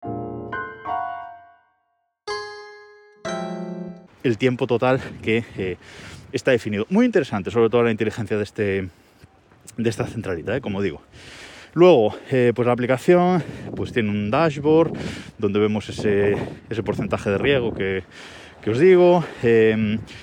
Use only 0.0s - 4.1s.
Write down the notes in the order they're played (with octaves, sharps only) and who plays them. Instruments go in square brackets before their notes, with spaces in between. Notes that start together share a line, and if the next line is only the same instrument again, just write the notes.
[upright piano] E1 A#2 D4 F5
A4 C6 F#6 G6
F5 F#5 A#5 B5 C#6
[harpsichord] G#4 C6
[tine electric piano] F3 F#3 G#3 [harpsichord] E5 G5